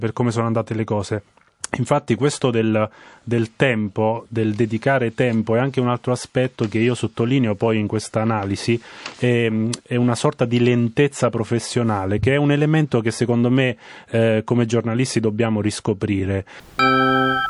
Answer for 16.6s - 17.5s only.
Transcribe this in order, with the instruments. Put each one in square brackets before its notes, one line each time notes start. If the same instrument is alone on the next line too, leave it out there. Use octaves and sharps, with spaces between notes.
[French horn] C3 [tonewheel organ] G5 G6 [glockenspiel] E6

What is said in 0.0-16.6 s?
per come sono andate le cose. Infatti questo del, del, tempo, del dedicare tempo, è anche un altro aspetto che io sottolineo poi in questa analisi, è, è una sorta di lentezza professionale, che è un elemento che secondo me eh, come giornalisti dobbiamo riscoprire.